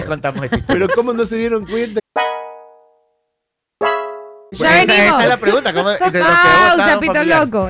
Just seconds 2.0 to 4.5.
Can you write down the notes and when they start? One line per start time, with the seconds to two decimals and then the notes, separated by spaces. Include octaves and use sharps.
2.16 A#4 D#5 F#5 G#5 B5
3.81 G#4 C#5 E5 F5 B5 E6